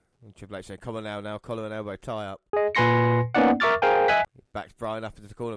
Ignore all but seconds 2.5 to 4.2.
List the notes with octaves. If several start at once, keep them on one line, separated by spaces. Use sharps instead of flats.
G#4 D#5
A#2 B4 G#5 C6 A#6 C#7
A#3 B3 C#4 D#4 D5 F#5
A#4 E5 C#6 D6 F6 A6
G#4 A#4 C5 F5 G5 G#5
D#5 E5 G#5 F#6 B6